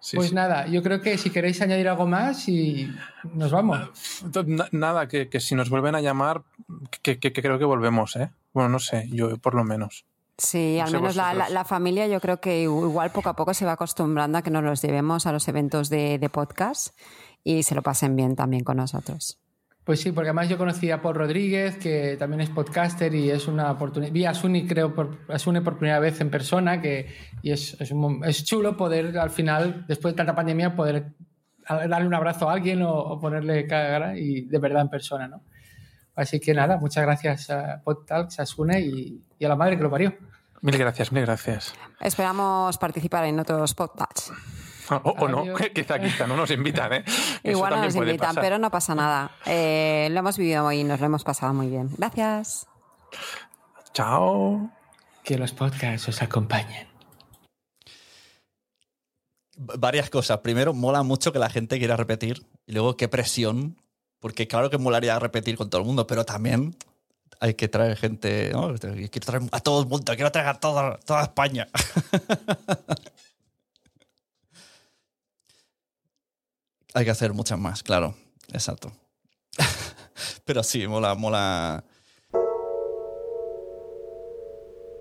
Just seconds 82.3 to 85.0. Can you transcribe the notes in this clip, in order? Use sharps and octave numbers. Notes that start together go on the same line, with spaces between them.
F#4 G4 A4 A#4 C#5 E5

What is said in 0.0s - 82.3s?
Sí, pues sí. nada, yo creo que si queréis añadir algo más y nos vamos. Na- Nada, que, que si nos vuelven a llamar, que, que- que creo que volvemos, ¿eh? Bueno, no sé, yo por lo menos. Sí, No al menos la, vosotros. la- la familia yo creo que igual poco a poco se va acostumbrando a que nos los llevemos a los eventos de, de podcast y se lo pasen bien también con nosotros. Pues sí, porque además yo conocí a Paul Rodríguez, que también es podcaster y es una oportunidad. Vi a Suni, creo, por, a Suni por primera vez en persona, que, y es, es, un es chulo poder al final, después de tanta pandemia, poder darle un abrazo a alguien o, o ponerle cara y de verdad en persona, ¿no? Así que nada, muchas gracias a PodTalks, a Sune y, y a la madre que lo parió. Mil gracias, mil gracias. Esperamos participar en otros podcasts. O, o no, quizá, quizá no nos invitan, ¿eh? Igual no nos invitan, pasar. pero no pasa nada. Eh, lo hemos vivido y nos lo hemos pasado muy bien. Gracias. Chao. Que los podcasts os acompañen. Varias cosas. Primero, mola mucho que la gente quiera repetir. Y luego, qué presión. Porque claro que molaría repetir con todo el mundo, pero también hay que traer gente. ¿no? Quiero traer a todo el mundo, quiero traer a toda, toda España. Hay que hacer muchas más, claro. Exacto. pero sí, mola, mola.